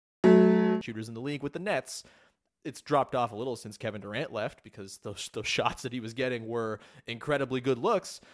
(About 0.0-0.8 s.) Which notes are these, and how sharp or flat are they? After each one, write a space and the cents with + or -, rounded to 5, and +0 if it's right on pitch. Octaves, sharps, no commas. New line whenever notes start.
F#3 +0 A3 -25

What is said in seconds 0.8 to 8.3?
shooters in the league with the Nets. It's dropped off a little since Kevin Durant left because those those shots that he was getting were incredibly good looks.